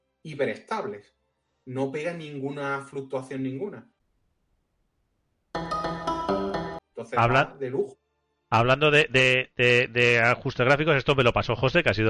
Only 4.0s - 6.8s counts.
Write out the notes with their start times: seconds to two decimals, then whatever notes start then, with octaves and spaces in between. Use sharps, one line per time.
5.55 E3
5.71 D#5
5.84 E3
6.08 E4
6.29 G2
6.54 E3